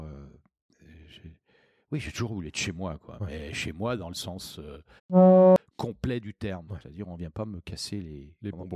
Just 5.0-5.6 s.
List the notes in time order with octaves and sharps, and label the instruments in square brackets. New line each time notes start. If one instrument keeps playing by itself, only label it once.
[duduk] F#3